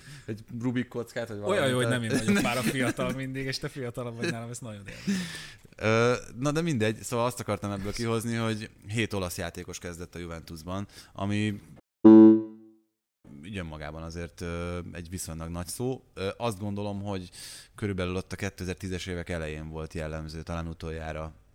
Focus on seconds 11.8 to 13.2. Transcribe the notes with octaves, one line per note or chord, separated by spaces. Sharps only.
A2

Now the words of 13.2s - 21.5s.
így önmagában azért egy viszonylag nagy szó. Azt gondolom, hogy körülbelül ott a 2010-es évek elején volt jellemző, talán utoljára,